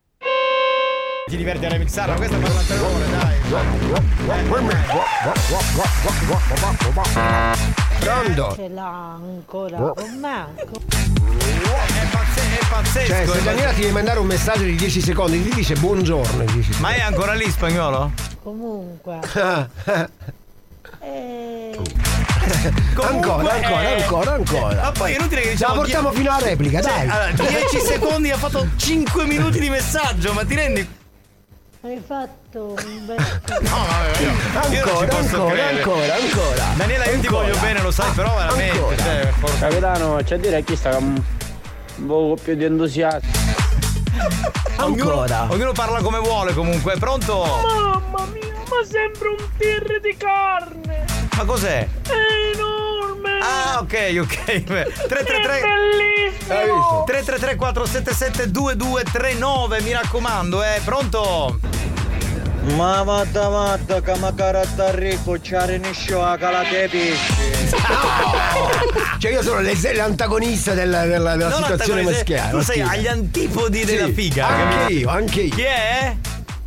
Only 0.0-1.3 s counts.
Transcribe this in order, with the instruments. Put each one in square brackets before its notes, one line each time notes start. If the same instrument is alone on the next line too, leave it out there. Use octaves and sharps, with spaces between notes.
[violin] C5 C#5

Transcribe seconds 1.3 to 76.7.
ti diverti a remixarla, questa parla tre ore, dai. Pronto? Ce l'ha ancora con me. È, pazze- è pazzesco. Cioè, se Daniela ti deve mandare un messaggio di 10 secondi, ti dice buongiorno. in 10 Ma è ancora lì spagnolo? Comunque. eh, ancora, ancora, eh, ancora, ancora. Ma poi è inutile che Ce diciamo la portiamo fino alla replica, Cioè, dai. allora, 10 secondi ha fatto 5 minuti di messaggio, ma ti rendi? hai fatto un bel No, vabbè, io, Ancora, ancora, ancora, ancora. Daniela, io ti Ancora. voglio bene, lo sai, però veramente. Ancora. Cioè, for- Capitano, c'è a dire chi sta un po' più di entusiasmo. ognuno, Ancora. ognuno parla come vuole comunque. Pronto? Mamma mia, ma sembra un tir di carne. Ma cos'è? È enorme. Ah, ok, ok. 333 È bellissimo. Hai visto? 333 477 2239, mi raccomando, eh, pronto? Ma matta matta, che ma caratta ricco, c'è niscio a calate pesci. Cioè, io sono l'antagonista della, della- della situazione maschile. Tu sei agli antipodi della Sì, figa. Anche io, anche io. Chi è?